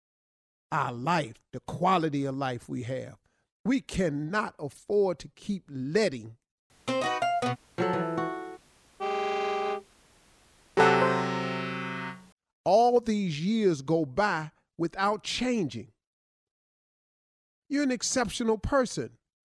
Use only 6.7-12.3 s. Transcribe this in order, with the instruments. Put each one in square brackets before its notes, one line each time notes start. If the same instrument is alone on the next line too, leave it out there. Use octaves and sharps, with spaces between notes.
[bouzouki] C4 C5
D#4 F#4 B4
F5
B2 B3
[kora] F3 F#3 A4
E3
F#4
[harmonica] G#3 G4
[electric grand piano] C3 F#3 [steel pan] G4 A4 F#5
[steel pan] C5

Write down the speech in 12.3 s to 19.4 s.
all these years go by without changing. You're an exceptional person.